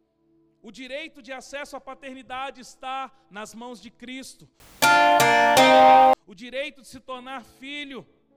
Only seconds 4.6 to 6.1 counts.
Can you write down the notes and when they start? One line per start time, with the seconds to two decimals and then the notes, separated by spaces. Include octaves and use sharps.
4.82 D4 F4
5.20 A#3 D4
5.57 C4 D#4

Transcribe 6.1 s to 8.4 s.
O direito de se tornar filho